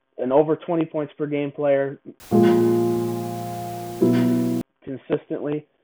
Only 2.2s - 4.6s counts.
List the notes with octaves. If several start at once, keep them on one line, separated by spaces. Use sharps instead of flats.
A#2 F3 G#3
B2 F#3 B3 E4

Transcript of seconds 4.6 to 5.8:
consistently,